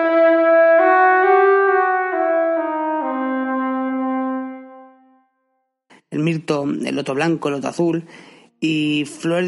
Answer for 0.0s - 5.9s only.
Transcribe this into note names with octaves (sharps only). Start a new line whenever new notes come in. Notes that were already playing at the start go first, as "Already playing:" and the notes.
Already playing: E4
E4
F#4
G4
F#4
E4
D#4
C4
C4
C4